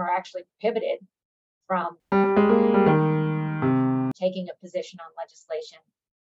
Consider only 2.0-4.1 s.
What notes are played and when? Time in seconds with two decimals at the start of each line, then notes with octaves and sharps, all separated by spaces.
2.12 G3
2.24 G3
2.37 G#3
2.49 A#3
2.74 G3
2.86 D#3
3.62 C3